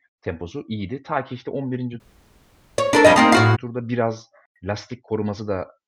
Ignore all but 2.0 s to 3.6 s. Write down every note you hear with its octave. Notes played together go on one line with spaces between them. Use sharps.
C#5
D4 A4 A#4
F2 G3 D#5
A#3 C4 D#4
A2 F#4 F5